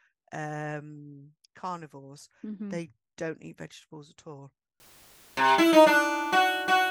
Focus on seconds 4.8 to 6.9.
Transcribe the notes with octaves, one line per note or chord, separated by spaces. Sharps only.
C3
E4
D#4
D4
F#4
F#4